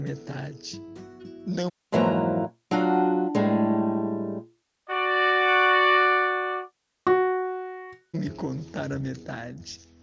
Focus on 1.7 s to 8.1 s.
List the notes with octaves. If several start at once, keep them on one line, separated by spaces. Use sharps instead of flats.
F2 G#2 E3 F#3 A#3 A#5
F#3 D4 F4 F#4
A2 G3 G#3
F#4 D5
F#4